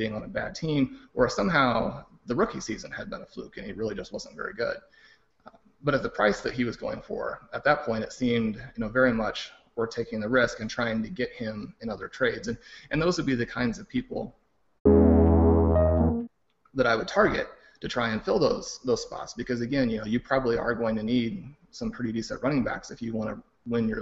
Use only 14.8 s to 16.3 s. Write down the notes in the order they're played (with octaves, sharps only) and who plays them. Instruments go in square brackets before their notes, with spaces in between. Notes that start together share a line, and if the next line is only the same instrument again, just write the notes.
[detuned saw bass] E2 [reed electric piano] G#3 C#4 G#4
[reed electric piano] D#5
A#3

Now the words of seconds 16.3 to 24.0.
that I would target to try and fill those those spots because again, you know, you probably are going to need some pretty decent running backs if you want to win your